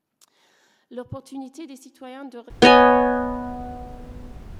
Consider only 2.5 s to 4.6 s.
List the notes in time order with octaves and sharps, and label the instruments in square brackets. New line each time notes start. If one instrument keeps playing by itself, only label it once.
[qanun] B3 C#5 D#5 G#5